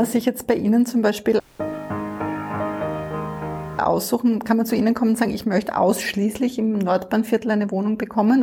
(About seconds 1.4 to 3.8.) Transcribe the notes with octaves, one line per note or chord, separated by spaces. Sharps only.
G#1 D#5
G#2 G#3
G#1 G#5
G#2 G#3
D#5
D#2 D#5
D#3 G#3
D#2